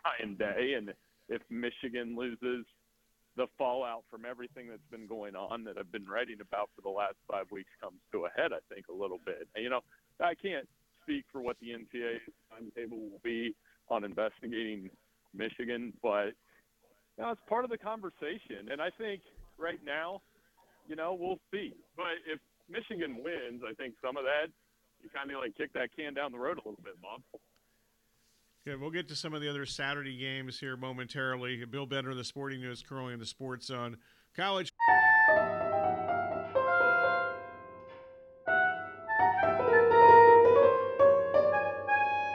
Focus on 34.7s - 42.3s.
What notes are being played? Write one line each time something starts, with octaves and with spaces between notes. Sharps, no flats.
A#5
F#5 A5
D#5
E5
E5
G5
F#5
F5
E5
C5
F5
B4
C5
E5 F#5
A5
F#5 A#5
G5
E5
B4
A#4
A5
A#4 A#5
B4
A#4
A#4
B4
C#5
C5
C#5
D5
G#5
G#5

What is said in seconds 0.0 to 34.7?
Ryan Day. And if Michigan loses, the fallout from everything that's been going on that I've been writing about for the last five weeks comes to a head, I think, a little bit. You know, I can't speak for what the NCAA timetable will be on investigating Michigan, but you it's part of the conversation. And I think right now– you know, we'll see. But if Michigan wins, I think some of that you kind of like kick that can down the road a little bit, Bob. Yeah, we'll get to some of the other Saturday games here momentarily. Bill Bender, the Sporting News, currently in the Sports Zone. College